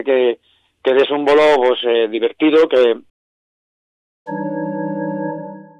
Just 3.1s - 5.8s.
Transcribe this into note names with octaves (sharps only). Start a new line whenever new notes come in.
E3 G3 D4 D#4 C#5